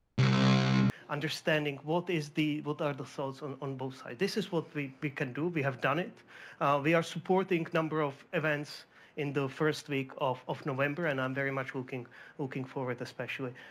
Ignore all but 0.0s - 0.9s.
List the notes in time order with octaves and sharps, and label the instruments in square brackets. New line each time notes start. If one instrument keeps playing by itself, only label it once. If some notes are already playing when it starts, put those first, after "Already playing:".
[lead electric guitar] C2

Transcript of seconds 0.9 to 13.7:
understanding what is the what are the thoughts on, on both sides. This is what we, we can do. We have done it. Uh, we are supporting number of events in the first week of, of November, and I'm very much looking looking forward, especially